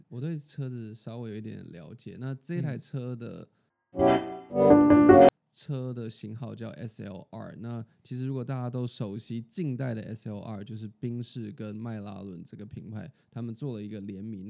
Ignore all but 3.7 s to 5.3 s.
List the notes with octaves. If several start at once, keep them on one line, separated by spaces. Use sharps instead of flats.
B2 F#3 C#4 E4 G4
F#2 D3 G3 B3
D4
D4
C#3 F#3 A#3 C#4 F#4